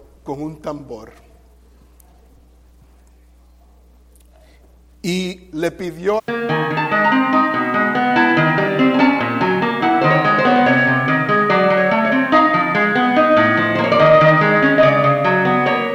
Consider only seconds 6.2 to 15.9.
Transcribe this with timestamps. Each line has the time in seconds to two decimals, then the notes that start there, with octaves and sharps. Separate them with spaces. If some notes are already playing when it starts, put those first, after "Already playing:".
6.28 A#3
6.49 D#3 G#5
6.70 D#3
6.77 A5
6.91 G#3
7.04 A#5
7.12 C4
7.33 D#4
7.54 B2
7.74 G#3
7.95 B3
8.16 E4 A5
8.37 D#3
8.58 G3
8.79 C4
8.94 G#5
8.99 C#4 A5
9.20 A#2
9.41 F#3 G#5
9.62 A#3
9.82 E4 F#5
10.01 D#3 C5
10.10 C#5
10.25 G#3
10.38 C5
10.45 B3 C#5
10.56 C5
10.66 C3 C#5
10.87 C3
11.08 D#3
11.29 G#3
11.50 F#3 D5
11.70 F#3
11.77 C#5
11.91 A3
12.05 C#5
12.12 C4
12.32 D#4 F5
12.54 F3
12.75 G#3
12.95 B3
13.16 D#4
13.37 A2
13.57 F3
13.75 C5
13.79 A#3
13.84 C#5
13.92 D5
14.00 D#3 D#5
14.21 D#3
14.41 G#3
14.63 C#4
14.78 D#5
14.83 C#3 D5
15.04 C#3
15.24 F#3
15.45 B3
15.66 A#3 C#5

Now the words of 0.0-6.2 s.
con un tambor. Y le pidió